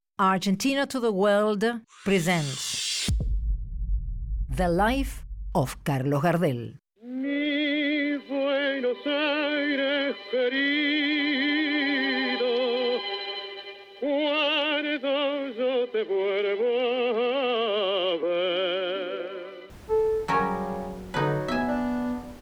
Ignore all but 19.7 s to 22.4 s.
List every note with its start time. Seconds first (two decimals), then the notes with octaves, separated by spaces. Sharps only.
19.89 A4
20.28 C#3 F#3 G3 C#4 A#4
21.14 D3 F#3 D#4 B4
21.48 B3 E5 G#5
21.68 D4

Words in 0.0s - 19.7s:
Argentina to the World, presents The Life of Carlos Gardel. Mi Buenos Aires querido, cuando yo te vuelvo a ver.